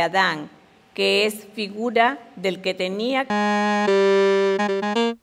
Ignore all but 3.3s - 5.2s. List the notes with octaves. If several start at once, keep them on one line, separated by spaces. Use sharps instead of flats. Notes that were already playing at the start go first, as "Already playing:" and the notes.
Already playing: G#3
G3
G#3
G3
G#3
A#3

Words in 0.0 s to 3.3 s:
Adán, que es figura del que tenía